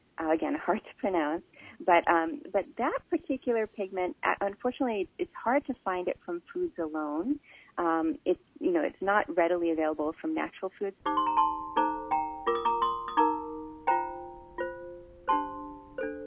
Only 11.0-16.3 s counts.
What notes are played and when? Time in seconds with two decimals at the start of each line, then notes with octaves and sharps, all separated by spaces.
11.06 D#4 G4 C5 D6
11.17 C6
11.27 A#5
11.37 A5 C6
11.76 D#4 A4 C5 A#5 D6
12.11 G5 A#5
12.47 F4 A#4 D6
12.55 D#6
12.65 A#5 D6
12.82 C6 D#6
13.08 D#6
13.17 D#4 A#4 A#5 D6
13.87 F4 C5 G5 A#5
14.58 F4 C5
15.28 D4 G4 C5 A5 C6
15.98 D4 A4 C5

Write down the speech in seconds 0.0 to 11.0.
Uh, again, hard to pronounce. But um, but that particular pigment, uh, unfortunately, it's hard to find it from foods alone. Um, it's you know it's not readily available from natural foods.